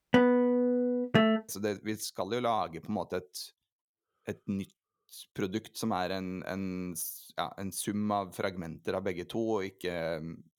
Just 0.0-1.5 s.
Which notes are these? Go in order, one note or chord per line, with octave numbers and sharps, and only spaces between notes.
B3
A3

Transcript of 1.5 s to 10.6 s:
Så det, vi skal jo lage på en måte et, et nytt produkt som er en, en, ja, en sum av fragmenter av begge to, og ikke mm,